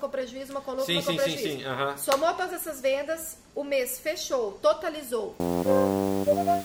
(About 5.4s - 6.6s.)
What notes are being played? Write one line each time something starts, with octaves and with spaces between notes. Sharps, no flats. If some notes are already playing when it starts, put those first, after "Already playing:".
Already playing: F2
G2 C5
G2 D5
F5
F5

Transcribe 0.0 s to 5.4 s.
com prejuízo, uma com lucro, Sim, uma com sim, sim, prejuízo. sim, aham. Somou todas essas vendas, o mês fechou, totalizou.